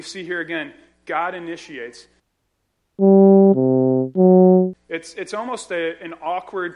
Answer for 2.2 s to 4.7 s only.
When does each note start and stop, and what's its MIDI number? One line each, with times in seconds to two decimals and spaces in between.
3.01 3.50 55
3.55 4.03 48
4.17 4.67 54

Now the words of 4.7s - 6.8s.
It's, it's almost a, an awkward